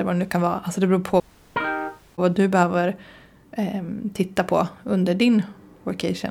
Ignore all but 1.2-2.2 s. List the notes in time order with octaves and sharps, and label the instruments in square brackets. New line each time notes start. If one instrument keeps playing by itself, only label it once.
[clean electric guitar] A#4
D#4
G4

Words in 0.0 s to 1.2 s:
vad det nu kan vara. Alltså det beror på